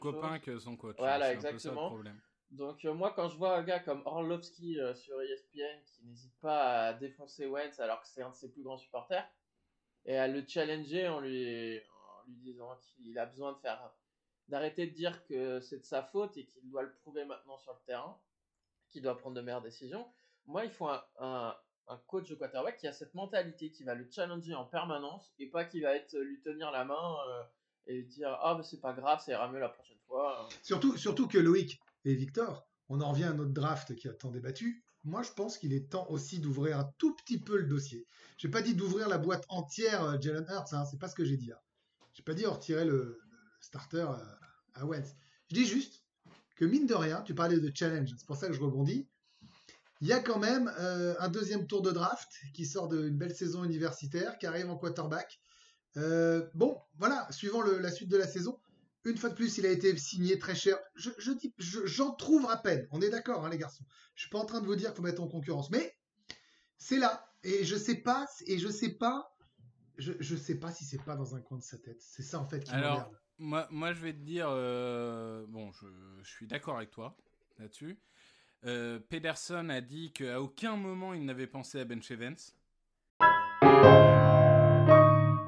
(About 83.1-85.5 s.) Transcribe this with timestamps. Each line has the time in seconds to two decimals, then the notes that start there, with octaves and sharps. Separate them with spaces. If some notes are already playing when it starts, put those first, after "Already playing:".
83.21 B5 E6 G#6
83.62 C#3 G4 G#4
83.83 G1 C#2 A2 D3 C5
84.86 D#4 D#5 C#6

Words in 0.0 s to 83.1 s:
copain que son coach. Voilà, C'est un peu ça le exactement. problème. Donc euh, moi, quand je vois un gars comme Orlovski euh, sur ESPN qui n'hésite pas à défoncer Wentz alors que c'est un de ses plus grands supporters et à le challenger en lui, disant qu'il a besoin de faire d'arrêter de dire que c'est de sa faute et qu'il doit le prouver maintenant sur le terrain, qu'il doit prendre de meilleures décisions. Moi, il faut un, coach de quarterback qui a cette mentalité, qui va le challenger en permanence et pas qui va être lui tenir la main euh, et dire ah mais c'est pas grave, ça ira mieux la prochaine fois. Surtout, surtout que Loïc et Victor, on en revient à notre draft qui a tant débattu. Moi, je pense qu'il est temps aussi d'ouvrir un tout petit peu le dossier. J'ai pas dit d'ouvrir la boîte entière euh, Jalen Hurts, hein, c'est pas ce que j'ai dit. Hein. J'ai pas dit retirer le, starter euh, à Wentz. Je dis juste que mine de rien, tu parlais de challenge, c'est pour ça que je rebondis. Il y a quand même euh, un deuxième tour de draft qui sort d'une belle saison universitaire, qui arrive en quarterback. Bon, voilà, suivant la suite de la saison, une fois de plus, il a été signé très cher. Je, je dis, je- j'en trouve à peine. On est d'accord, hein, les garçons. Je suis pas en train de vous dire qu'il faut mettre en concurrence, mais c'est là. Et je sais pas, et je sais pas, je, je sais pas si c'est pas dans un coin de sa tête. C'est ça en fait qui Alors, m'emmerde. Moi, moi, je vais te dire, euh, bon, je, je suis d'accord avec toi là-dessus. Euh, Pedersen a dit qu'à aucun moment il n'avait pensé à Ben Vance.